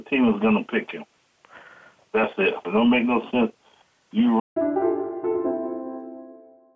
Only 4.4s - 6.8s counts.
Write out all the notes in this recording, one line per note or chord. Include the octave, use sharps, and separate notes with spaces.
E4
D4
G4
F4 A4
F4 A4
F4
C4 E4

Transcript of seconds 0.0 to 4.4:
team that's going to pick him. That's it. It don't make no sense you